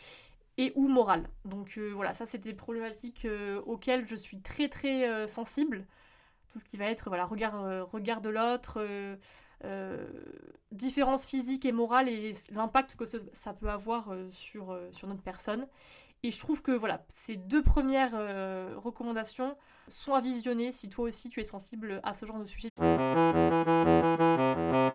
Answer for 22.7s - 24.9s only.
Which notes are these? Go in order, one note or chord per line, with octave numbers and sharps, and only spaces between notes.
E2
C3
E3
E2
E3
E3
E2
E3
E3
C3
E2
C3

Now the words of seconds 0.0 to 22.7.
et ou morale. Donc euh, voilà, ça c'est des problématiques euh, auxquelles je suis très très sensible. Tout ce qui va être voilà, regard, regard de l'autre, différence physique et morale et l'impact que ça peut avoir sur, sur notre personne. Et je trouve que voilà, ces deux premières recommandations sont à visionner si toi aussi tu es sensible à ce genre de sujet